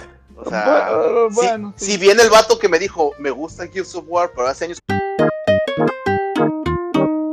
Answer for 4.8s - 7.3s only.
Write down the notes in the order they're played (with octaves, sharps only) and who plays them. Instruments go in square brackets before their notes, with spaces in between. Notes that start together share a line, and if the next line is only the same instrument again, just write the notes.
[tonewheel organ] G2 [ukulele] G4
[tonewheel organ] D#3 A#3 F4 G#4 [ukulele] D#5
[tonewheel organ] G2 [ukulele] D#5
[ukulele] C#5
[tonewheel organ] D#3 A#3 F4 G#4
[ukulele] C5
[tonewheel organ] G2 [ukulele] G4
[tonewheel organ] D#3 A#3 F4 G#4 [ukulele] D#4
[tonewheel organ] D#2 [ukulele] F4
[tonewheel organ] D#3 G3 C#4 [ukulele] D#4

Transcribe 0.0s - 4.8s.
O sea, Bueno, si- bueno, sí. si, viene el vato que me dijo, me gusta Gears of War, pero hace años